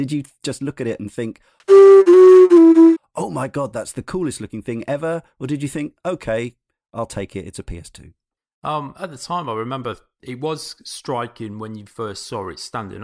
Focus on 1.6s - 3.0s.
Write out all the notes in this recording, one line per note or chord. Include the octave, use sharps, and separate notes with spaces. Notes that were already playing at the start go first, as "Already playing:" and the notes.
G4
F4
F#4
F4
E4
E4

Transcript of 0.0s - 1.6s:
Did you just look at it and think,